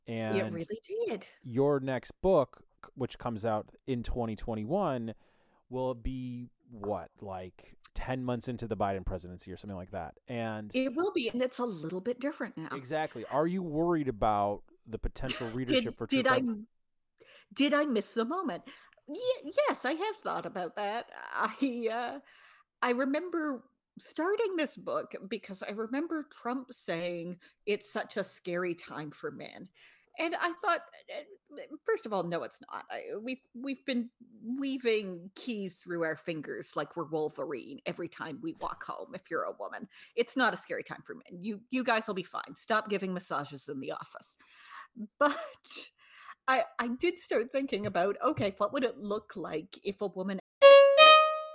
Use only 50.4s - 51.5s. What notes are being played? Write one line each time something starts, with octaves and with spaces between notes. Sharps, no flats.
C#5
D#5